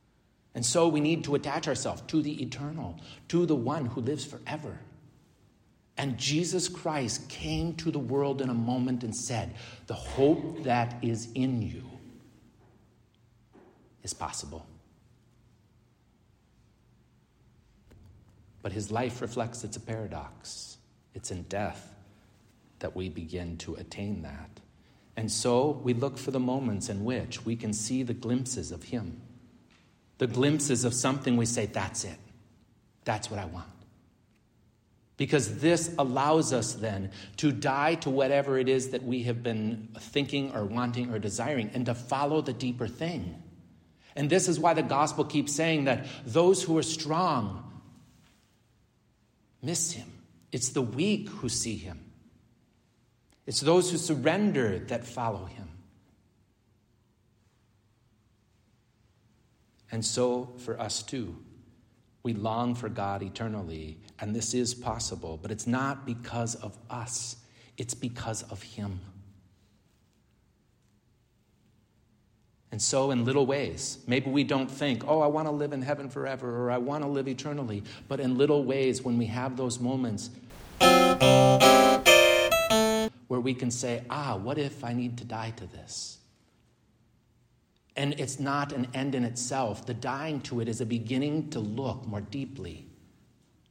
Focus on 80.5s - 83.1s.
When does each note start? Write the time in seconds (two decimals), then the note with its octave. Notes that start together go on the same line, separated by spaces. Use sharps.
80.81 F#3 C4 F4
81.21 C3 G3
81.61 G#3 C4 C#4 E4 G4
82.06 F4 A#4 C5 D5 D#5
82.52 E5
82.70 A3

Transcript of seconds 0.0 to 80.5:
And so we need to attach ourselves to the eternal, to the one who lives forever. And Jesus Christ came to the world in a moment and said, The hope that is in you is possible. But his life reflects it's a paradox. It's in death that we begin to attain that. And so we look for the moments in which we can see the glimpses of him. The glimpses of something we say, that's it. That's what I want. Because this allows us then to die to whatever it is that we have been thinking or wanting or desiring and to follow the deeper thing. And this is why the gospel keeps saying that those who are strong miss him. It's the weak who see him. It's those who surrender that follow him. And so for us too. We long for God eternally, and this is possible, but it's not because of us, it's because of Him. And so, in little ways, maybe we don't think, oh, I want to live in heaven forever or I want to live eternally. But in little ways, when we have those moments